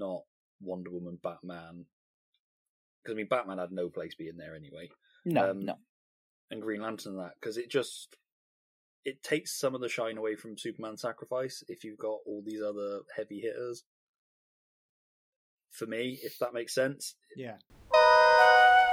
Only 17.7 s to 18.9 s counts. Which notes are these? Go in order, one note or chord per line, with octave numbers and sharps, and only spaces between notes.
B4 C5 D#5 A#5
F#5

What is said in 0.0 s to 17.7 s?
not Wonder Woman, Batman. Because I mean, Batman had no place being there anyway, no, um, no. and Green Lantern and that because it just it takes some of the shine away from Superman Sacrifice if you've got all these other heavy hitters. For me, if that makes sense, Yeah.